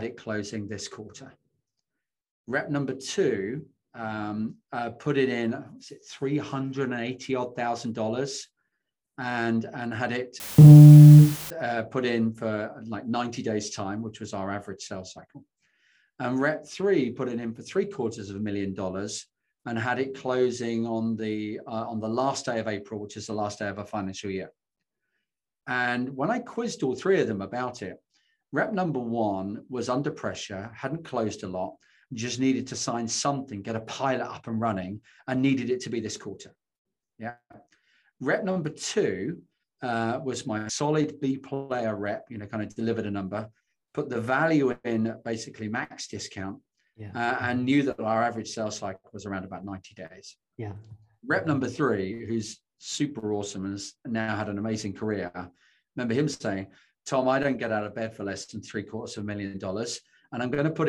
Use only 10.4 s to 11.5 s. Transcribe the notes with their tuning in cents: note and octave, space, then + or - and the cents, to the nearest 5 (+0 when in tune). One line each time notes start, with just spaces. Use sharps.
D3 +30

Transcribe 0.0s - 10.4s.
it closing this quarter. Rep number two um, uh, put it in, it 380 odd thousand dollars? and and had it